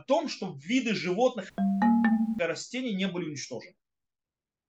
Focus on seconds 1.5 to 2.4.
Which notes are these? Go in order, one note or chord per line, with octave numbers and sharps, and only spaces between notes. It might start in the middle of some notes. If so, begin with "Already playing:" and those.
G3
A#3
A3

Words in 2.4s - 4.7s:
и растений не были уничтожены.